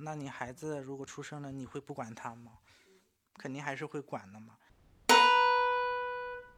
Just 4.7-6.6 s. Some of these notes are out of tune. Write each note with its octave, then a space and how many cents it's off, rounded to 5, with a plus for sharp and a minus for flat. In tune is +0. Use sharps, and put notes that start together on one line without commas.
B4 +0 A#5 +0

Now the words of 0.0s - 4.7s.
那你孩子如果出生了，你会不管他吗？肯定还是会管的嘛。